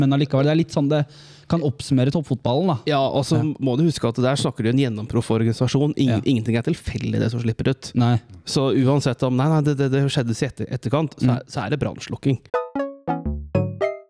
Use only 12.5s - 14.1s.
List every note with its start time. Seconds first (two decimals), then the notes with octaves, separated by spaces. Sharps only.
12.54 B4 E5 A5 D#6
12.75 C#4 C#5
13.08 E3 B3 C#4
13.26 D2
13.55 G#2 D3 F#3 C#5 D#7
13.81 G4 D#5 E5 C7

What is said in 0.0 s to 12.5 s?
men allikevel. Det er litt sånn det kan oppsummere toppfotballen. da Ja, og så må du huske at der snakker du en gjennomproff organisasjon. Ingen, Ja. Ingenting er tilfeldig, det som slipper ut. Nei. Så uansett om Nei, nei, det, det, det skjedde i etter, etterkant, så, er, så er det brannslukking.